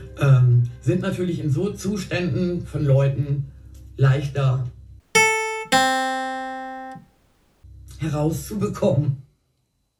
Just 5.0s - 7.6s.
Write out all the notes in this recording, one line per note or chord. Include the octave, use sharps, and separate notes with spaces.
A4
C4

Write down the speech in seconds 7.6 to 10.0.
herauszubekommen.